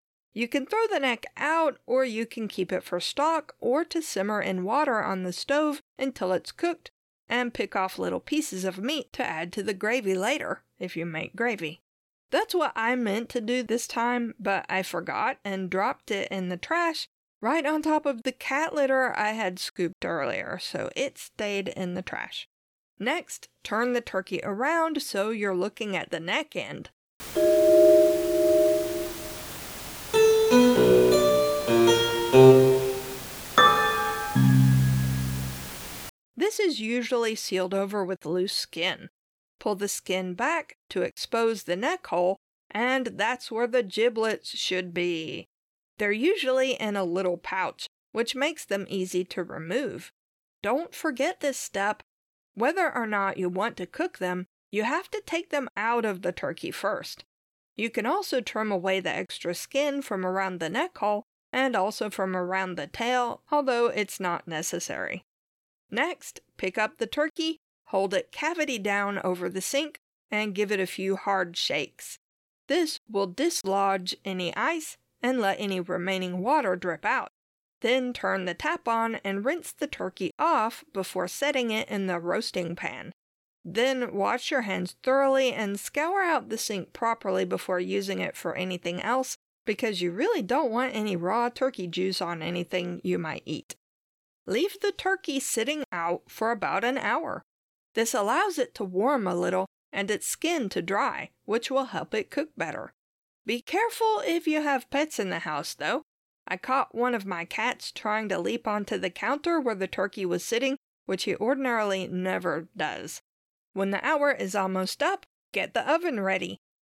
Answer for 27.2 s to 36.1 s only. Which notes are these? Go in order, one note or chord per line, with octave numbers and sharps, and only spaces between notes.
E4 F4 G#4 D#5
A4
B3
B1
D5
A#2
A#4
C3
A4 G#5 D6 E6 G6 A6
C2 G#6